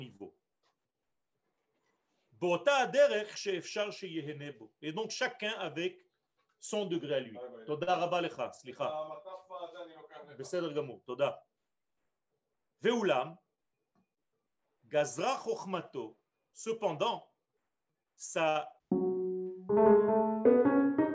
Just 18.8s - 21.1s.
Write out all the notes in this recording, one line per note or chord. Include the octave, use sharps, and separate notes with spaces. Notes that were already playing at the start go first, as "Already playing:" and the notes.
F#3
G#3
A3
G#3
A3
B3
C#4
D#4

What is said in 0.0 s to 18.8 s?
niveau. באותה הדרך שאפשר שיהנה בו. Et donc chacun avec son degré à lui. תודה רבה לך, סליחה. המטף הזה אני לוקח לך. בסדר גמור, תודה. ואולם, גזרה חוכמתו, cependant, sa